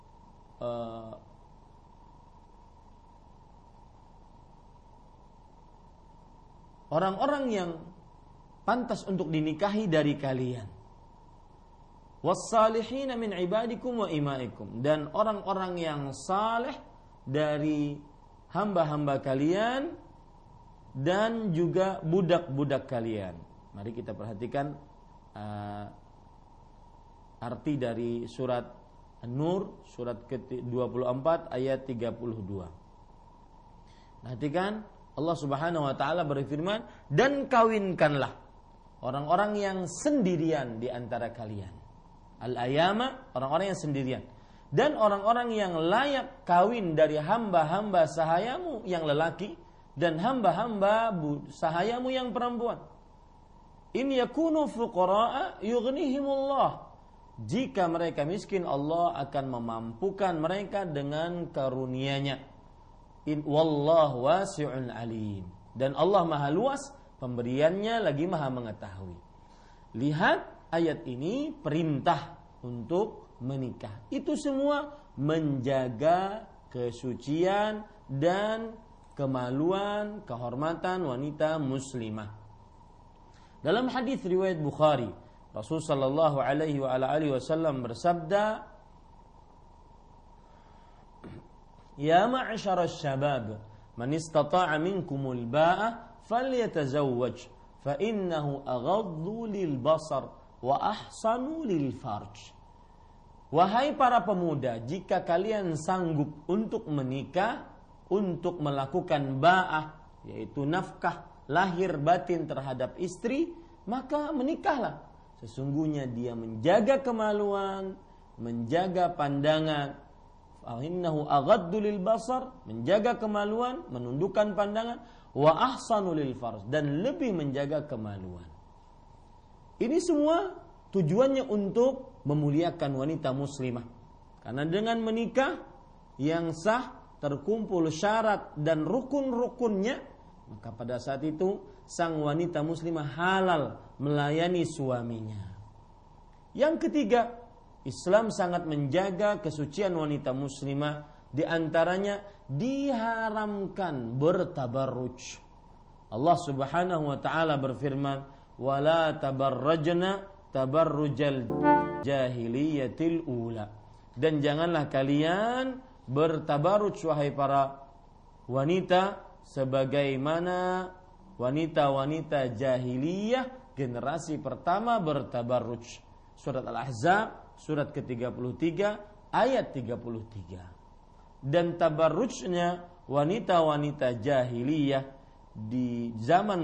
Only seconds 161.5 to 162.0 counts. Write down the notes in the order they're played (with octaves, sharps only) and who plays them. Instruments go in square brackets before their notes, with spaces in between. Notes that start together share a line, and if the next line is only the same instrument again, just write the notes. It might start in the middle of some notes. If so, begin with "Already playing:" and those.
Already playing: [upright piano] D2 D3 F3 C4 F4
[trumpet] D4